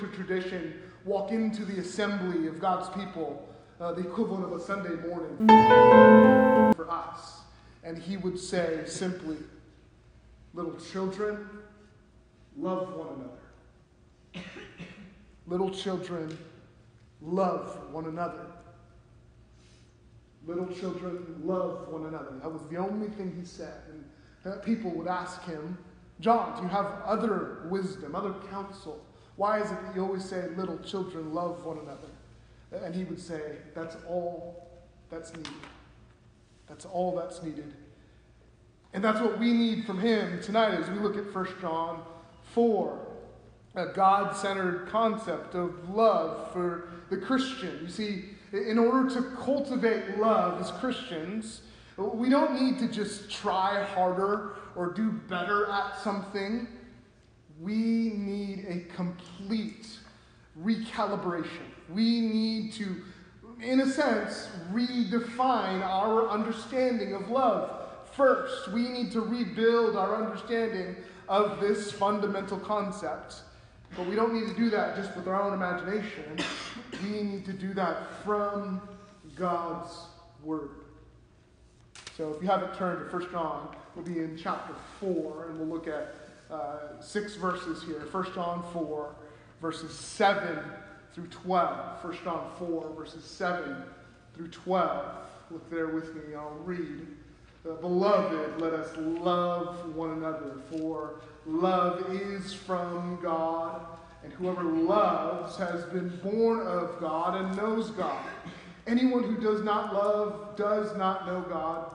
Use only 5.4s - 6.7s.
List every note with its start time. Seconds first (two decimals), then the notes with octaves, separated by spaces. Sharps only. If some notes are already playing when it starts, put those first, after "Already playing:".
Already playing: A3
5.49 A4 A5
5.59 B2
5.70 B4
5.91 A3 C5
6.23 C4
6.56 A3